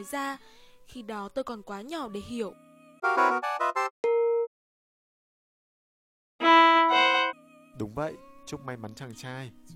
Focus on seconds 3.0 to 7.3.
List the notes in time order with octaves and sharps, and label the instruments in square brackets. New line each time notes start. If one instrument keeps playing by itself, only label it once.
[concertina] F#4 G4 A#4 F5
C4 E4 F#4 A#4 B4 C#5
B3 F#4 A#4
D5 F#5 G#5 A5
F4 B4 D#5 E5
G4 C5 A5 C6 E6
[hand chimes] A#4
[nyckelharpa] E4
C5 F#5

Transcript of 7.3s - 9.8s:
Đúng vậy, chúc may mắn chàng trai.